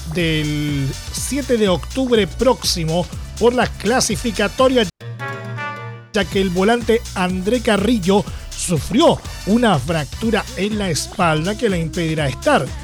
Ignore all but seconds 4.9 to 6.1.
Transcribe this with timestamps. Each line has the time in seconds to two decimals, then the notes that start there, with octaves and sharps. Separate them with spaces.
5.01 A#2
5.19 C3 C#4
5.28 B2
5.33 A#2
5.45 A#2
5.57 A2 D4
5.76 A#2